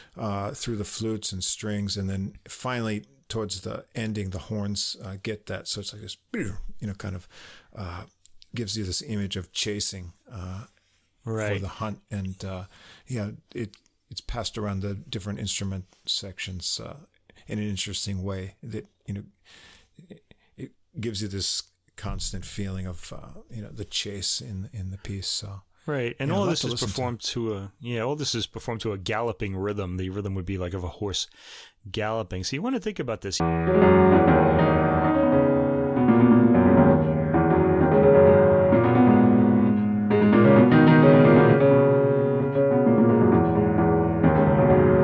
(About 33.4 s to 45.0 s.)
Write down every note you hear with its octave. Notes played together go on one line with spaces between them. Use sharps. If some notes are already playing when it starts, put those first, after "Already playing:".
Already playing: E2 E3
F#3
G#3
F#2 F#3
E2 E3
D#2 D#3
D#3 D#4
D#4
C#4
B3
C#3 C#4
B2 B3
A#2 A#3
B2 B3
A#2 A#3
A#2 A#3
F#2 F#3
C#2 C#3
D#2 D#3
E2 E3
F#2 F#3
D#2 D#3
C#2 C#3
C#2 C#3
F#2 F#3
G#2 G#3
A#2 A#3
B2 B3
B2 B3
G#2 G#3
G#2 G#3
G#2 G#3
A#2 A#3
C#3 C#4
B2 B3
D#3 D#4
D#3 D#4
C#3 C#4
B2 B3
A#2 A#3
B2 B3
C#3 C#4
C#3 C#4
B2 B3
C#3 C#4
C#3 C#4
B2 B3
A#2 A#3
A#2 A#3
G#2 G#3
F#2 F#3
E2 E3
G#2 G#3
E2 E3
D#2 D#3
C#2 C#3
C#2 C#3
B1 B2
F#2 F#3